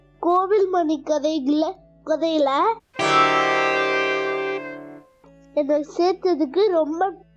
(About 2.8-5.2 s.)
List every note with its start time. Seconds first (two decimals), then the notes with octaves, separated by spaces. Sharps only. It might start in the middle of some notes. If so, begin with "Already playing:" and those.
2.99 D3 F#3 E4 G4 A#4 C5 D#5 D6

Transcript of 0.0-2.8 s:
கோவில் மணி கதைகள கதையில